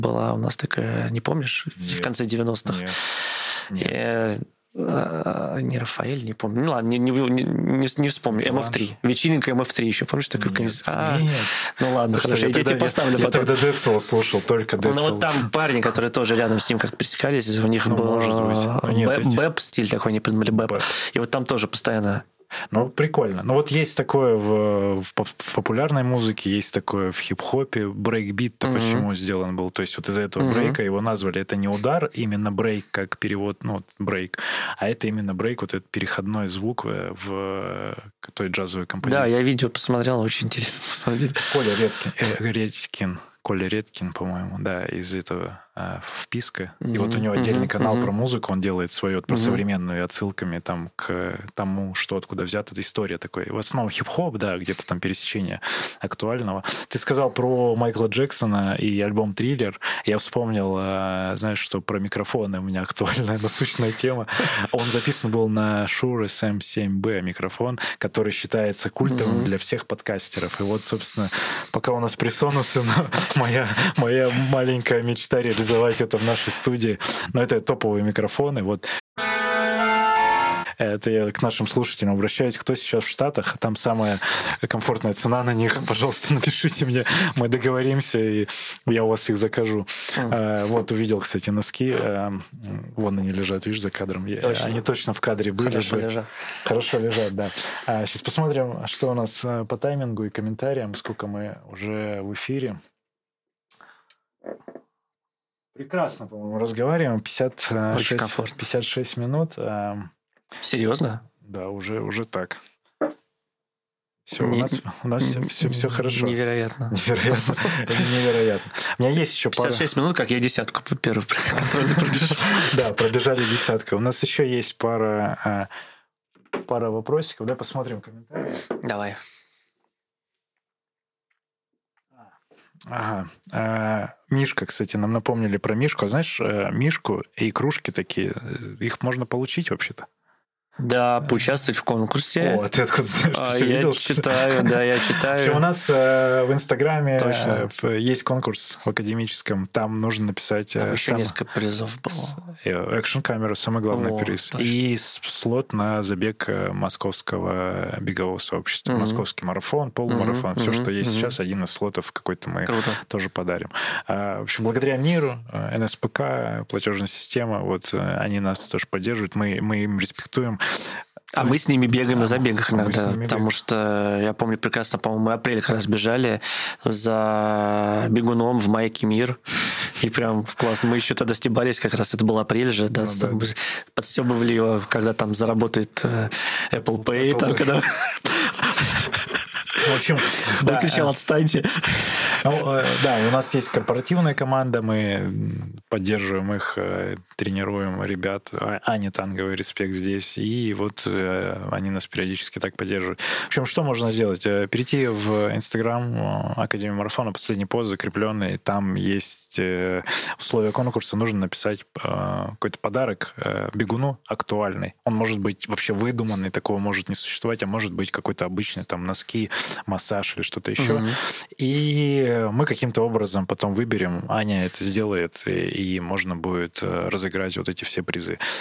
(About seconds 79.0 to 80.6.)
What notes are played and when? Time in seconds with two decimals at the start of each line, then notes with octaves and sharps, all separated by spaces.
79.18 A3 B3 G#4 B4
79.78 A4 F5
80.17 F2 C#4 F4 A#5